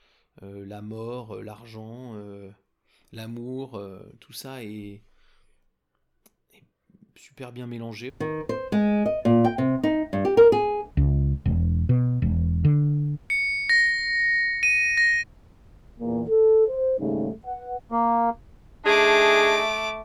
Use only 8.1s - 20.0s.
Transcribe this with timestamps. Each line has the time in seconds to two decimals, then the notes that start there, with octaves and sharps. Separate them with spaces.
8.20 D#3
8.49 C5
8.72 G#3
9.06 D#5
9.25 A#2
9.44 G5
9.58 C3
9.83 D#4
10.13 G2
10.25 G4
10.37 A#4
10.52 G#4
10.97 C#2
11.46 E1
11.89 B2
12.22 E1
12.65 D3
13.30 C#7
13.69 A#6
14.63 D#7
14.97 A#6
16.00 E2 A#2
16.29 A4
16.67 C5
16.99 D#2 G#2 C#3 G3 A3 D#4
17.46 B4 F#5
17.92 A#3
18.85 A3 D4 D#4 G#4 D6